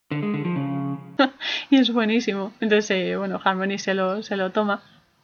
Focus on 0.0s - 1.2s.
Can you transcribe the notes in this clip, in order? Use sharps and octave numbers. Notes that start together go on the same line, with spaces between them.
D3
G#3
D3
F3
C#3